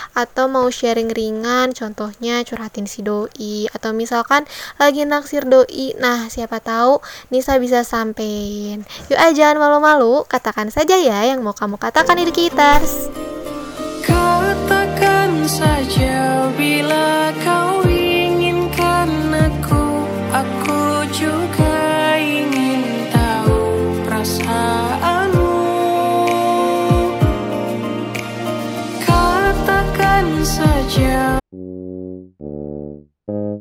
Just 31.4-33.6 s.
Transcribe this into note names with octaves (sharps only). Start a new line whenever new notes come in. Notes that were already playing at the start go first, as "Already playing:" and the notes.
F#2
D2
G#2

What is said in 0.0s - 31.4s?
atau mau sharing ringan contohnya curhatin si doi atau misalkan lagi naksir doi nah siapa tahu Nisa bisa sampein. Yuk aja jangan malu-malu katakan saja ya yang mau kamu katakan educators Katakan saja bila kau